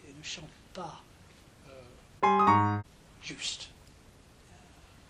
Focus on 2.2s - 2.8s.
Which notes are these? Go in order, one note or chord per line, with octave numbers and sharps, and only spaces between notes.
G3 G#5 C6
D#6
G#2 A#5 C#6